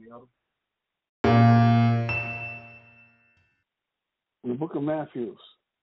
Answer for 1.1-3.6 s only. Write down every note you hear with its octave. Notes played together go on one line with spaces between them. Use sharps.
A#2
E7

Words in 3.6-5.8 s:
The book of Matthew,